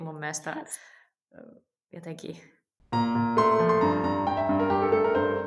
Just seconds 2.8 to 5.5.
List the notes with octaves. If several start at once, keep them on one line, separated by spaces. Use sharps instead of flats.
A#2 A#5
A#2
A3 C6
F3
C6
G2 A#5
G2 A#5
G2 G5
E5
G2
A#4
G2 G4
A4
A3 A4
A#4
G2 C5